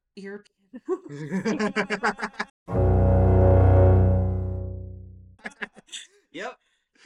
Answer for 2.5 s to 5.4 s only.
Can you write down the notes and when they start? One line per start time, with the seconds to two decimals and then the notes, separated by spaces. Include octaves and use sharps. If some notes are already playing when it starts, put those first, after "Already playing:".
2.67 B1 F#2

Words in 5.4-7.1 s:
yep